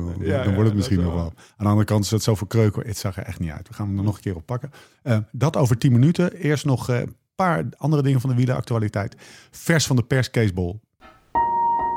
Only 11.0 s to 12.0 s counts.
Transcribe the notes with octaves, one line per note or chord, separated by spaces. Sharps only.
A#5
A#5